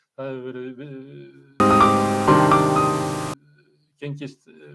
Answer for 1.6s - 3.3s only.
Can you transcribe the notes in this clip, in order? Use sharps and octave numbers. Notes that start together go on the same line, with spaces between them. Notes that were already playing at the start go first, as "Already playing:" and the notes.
Already playing: G#2 G3 C4 D#4 D#6
D#6
D6
C3 D#3 G3 D4 C6
D6
D#6